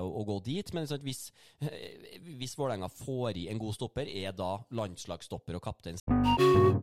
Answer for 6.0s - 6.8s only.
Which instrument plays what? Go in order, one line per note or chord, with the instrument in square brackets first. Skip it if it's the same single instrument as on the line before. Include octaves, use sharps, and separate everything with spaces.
[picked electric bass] G1 B3
[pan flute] A#5
[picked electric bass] C#3 [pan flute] F#4
[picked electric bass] G2 A#2 C#3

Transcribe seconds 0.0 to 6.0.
å, å gå dit, men sånn hvis, hvis Vålerenga får i en god stopper, er da landslagsstopper og kaptein